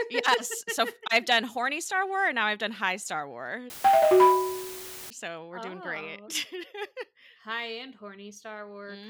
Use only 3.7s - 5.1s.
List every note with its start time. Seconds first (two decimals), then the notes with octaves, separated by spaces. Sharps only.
3.84 G5
3.93 E5
4.02 D#5
4.11 F#4
4.20 B5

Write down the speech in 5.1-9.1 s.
So we're doing great. High and horny Star War Mm.